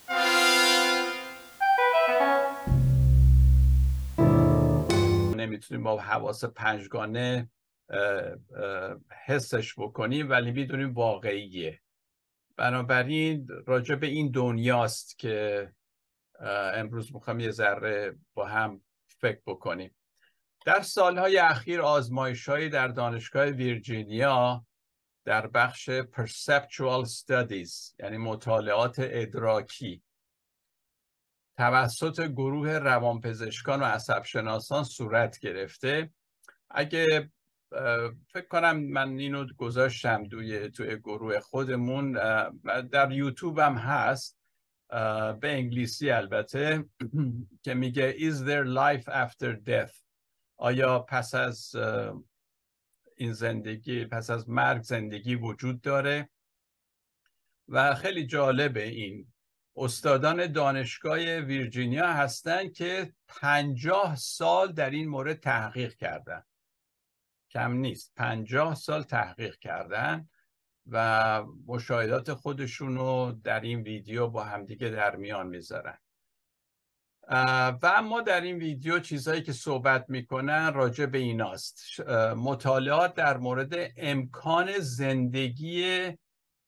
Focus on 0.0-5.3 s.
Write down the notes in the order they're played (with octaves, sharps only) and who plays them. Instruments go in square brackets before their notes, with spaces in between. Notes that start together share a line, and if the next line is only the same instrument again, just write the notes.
[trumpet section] B3 C4 F4 F5
[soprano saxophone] G5
B4
E5
B3
C#4
[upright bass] C2 C3
[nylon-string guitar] D#2 G#2 B2 D3 B3 E4
E2 G2 F4 G4 F#5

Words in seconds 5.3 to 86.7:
نمی‌تونیم با حواس پنجگانه حسش بکنیم ولی می‌دونیم واقعیه. بنابراین راجع به این دنیاست که امروز می‌خوام یه ذره با هم فکر بکنیم. در سالهای اخیر آزمایش در دانشگاه ویرجینیا در بخش Perceptual Studies یعنی مطالعات ادراکی توسط گروه روانپزشکان و عصبشناسان صورت گرفته. اگه فکر کنم من اینو گذاشتم توی توی گروه خودمون در یوتیوب هم هست به انگلیسی البته که میگه Is there life after death آیا پس از این زندگی پس از مرگ زندگی وجود داره؟ و خیلی جالبه این. استادان دانشگاه ویرجینیا هستند که پنجاه سال در این مورد تحقیق کردن. کم نیست. پنجاه سال تحقیق کردن و مشاهدات خودشون رو در این ویدیو با همدیگه در میان می‌ذارن. و اما در این ویدیو چیزهایی که صحبت می‌کنن راجع به ایناست. مطالعات در مورد امکان زندگی